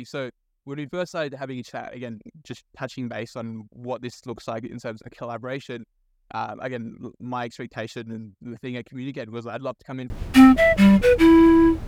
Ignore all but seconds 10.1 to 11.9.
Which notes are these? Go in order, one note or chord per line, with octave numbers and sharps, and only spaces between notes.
C4
E5
G3
B4
E4